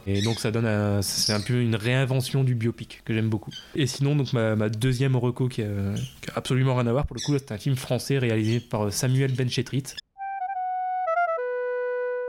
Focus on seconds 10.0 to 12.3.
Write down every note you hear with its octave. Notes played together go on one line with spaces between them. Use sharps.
G5
F#5
G5
F#5
E5
F5
E5
B4